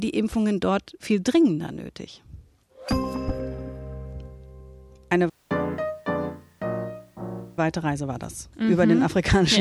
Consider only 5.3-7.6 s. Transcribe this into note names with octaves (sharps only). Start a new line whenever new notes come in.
F2 D3 G#3 B3 D5
D#5
F2 D3 G#3 B3 D5
A#1 A#2 F#3 D#5
A#1 A#2 F#3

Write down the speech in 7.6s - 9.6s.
weite Reise war das mhm. über den afrikanischen